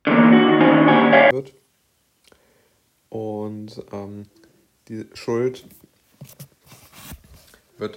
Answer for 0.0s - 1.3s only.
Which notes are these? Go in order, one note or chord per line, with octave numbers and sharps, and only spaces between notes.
D3 E3 F3 A#3
F#4
D#3
D#2 D#3 C#4 D4 C5 G#5
A#2 G3 F#5 G#5
C#5 D5 E5 F5 G5 G#5